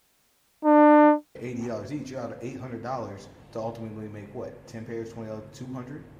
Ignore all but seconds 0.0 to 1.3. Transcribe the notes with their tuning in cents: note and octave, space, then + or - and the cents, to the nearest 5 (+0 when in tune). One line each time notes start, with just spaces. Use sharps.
D4 +30